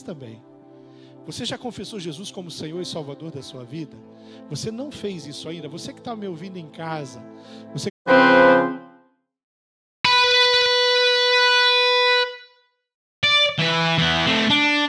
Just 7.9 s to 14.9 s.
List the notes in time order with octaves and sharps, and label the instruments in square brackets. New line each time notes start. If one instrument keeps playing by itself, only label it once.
[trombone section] C#3 F3 [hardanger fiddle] C4 [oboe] B4 [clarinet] C5
[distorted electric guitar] B4 B5
D5
E3 B4
E3 B3
A3 C4
D4